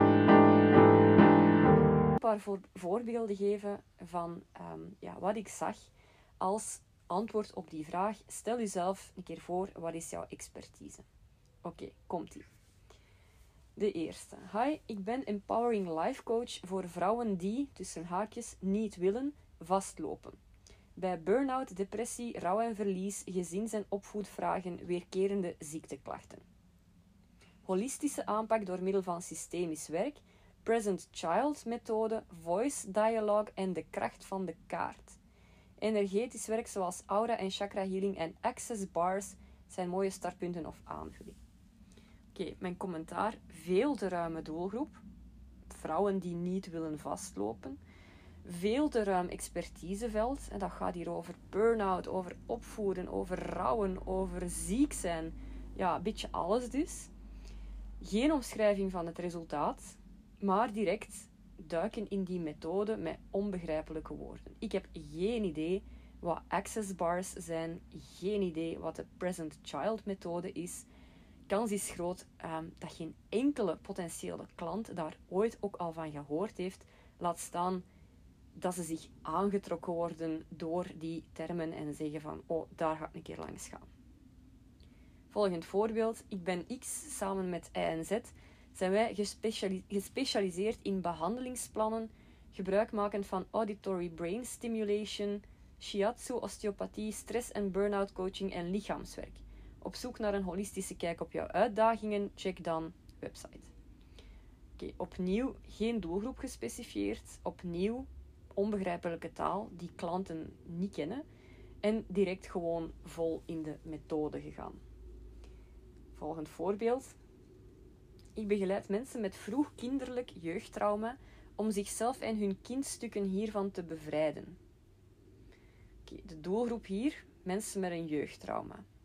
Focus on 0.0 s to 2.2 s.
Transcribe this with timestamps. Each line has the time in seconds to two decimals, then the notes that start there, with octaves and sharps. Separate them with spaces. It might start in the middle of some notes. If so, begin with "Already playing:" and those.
Already playing: G#2 E3 A3 D4 G4
0.28 G#2 E3 A3 D4 G4
0.73 G#2 E3 A3 D4 G4
1.18 G#2 E3 A3 D4 G4
1.63 D#2 D3 G3 A#3